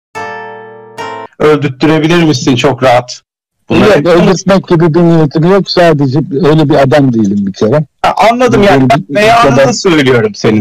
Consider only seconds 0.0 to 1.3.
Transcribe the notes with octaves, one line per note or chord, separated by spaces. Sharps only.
A#2 G3 A#3 A4
A2 A3 C4 A#4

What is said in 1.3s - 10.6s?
öldürttürebilir misin çok rahat? Bunları Yok, öldürtmek gibi bir niyetim yok. Sadece öyle bir adam değilim bir kere. Ha, anladım yani. Ben beyanını bir- söylüyorum senin